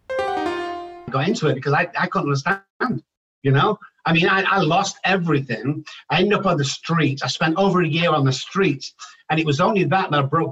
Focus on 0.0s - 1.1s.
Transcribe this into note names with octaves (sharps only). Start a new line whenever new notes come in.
C5
G4
F#5
D#4
F4